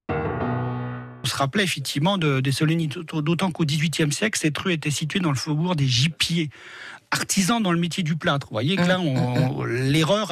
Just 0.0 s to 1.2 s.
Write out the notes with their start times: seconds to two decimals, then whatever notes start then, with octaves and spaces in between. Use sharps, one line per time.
0.09 D#2 D#3
0.25 B1 B2
0.40 B1 B2